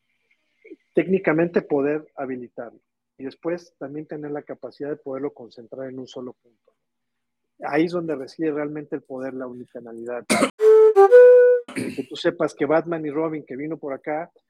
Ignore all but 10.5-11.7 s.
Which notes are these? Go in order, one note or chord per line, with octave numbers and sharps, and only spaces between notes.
A4
G4
B4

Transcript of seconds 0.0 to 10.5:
técnicamente poder habilitarlo y después también tener la capacidad de poderlo concentrar en un solo punto. Ahí es donde reside realmente el poder, la unicanalidad.